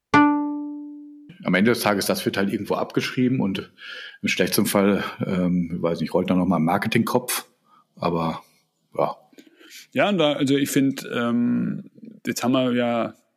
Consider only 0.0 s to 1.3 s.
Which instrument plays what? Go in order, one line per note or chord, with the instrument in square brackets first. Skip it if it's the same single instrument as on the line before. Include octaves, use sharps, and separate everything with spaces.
[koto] D4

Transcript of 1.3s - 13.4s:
Am Ende des Tages, das wird halt irgendwo abgeschrieben und im schlechtesten Fall, ähm, ich weiß nicht, rollt da nochmal ein Marketingkopf, aber ja. Ja, und da, also ich finde, ähm, jetzt haben wir ja